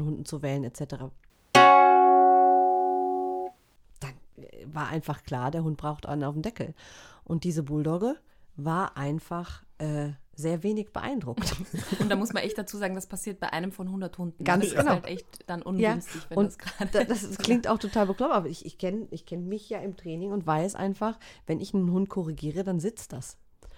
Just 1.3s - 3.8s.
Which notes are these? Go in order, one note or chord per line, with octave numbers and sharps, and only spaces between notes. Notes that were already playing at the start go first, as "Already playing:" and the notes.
C#4 F#4 F#5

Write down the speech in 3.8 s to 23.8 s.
Dann äh, war einfach klar, der Hund braucht einen auf dem Deckel. Und diese Bulldogge war einfach äh, sehr wenig beeindruckt. Und da muss man echt dazu sagen, das passiert bei einem von 100 Hunden. Ganz das genau. ist halt echt dann ungünstig, wenn und das gerade. da- das, das klingt auch total bekloppt, aber ich, ich kenne ich kenn mich ja im Training und weiß einfach, wenn ich einen Hund korrigiere, dann sitzt das.